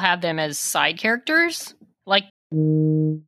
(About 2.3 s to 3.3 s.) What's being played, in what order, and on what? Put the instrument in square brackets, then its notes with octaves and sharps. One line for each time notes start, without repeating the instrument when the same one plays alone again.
[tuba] D#3